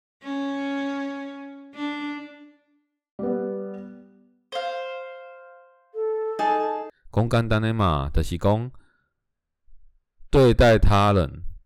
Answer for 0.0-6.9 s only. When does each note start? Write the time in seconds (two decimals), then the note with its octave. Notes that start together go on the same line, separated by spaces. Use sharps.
0.23 C#4
1.74 D4
3.19 G3 B3
4.52 C5 F5
5.94 A4
6.39 D#4 G#4 A5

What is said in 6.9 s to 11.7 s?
讲简单的嘛，就是讲对待他人。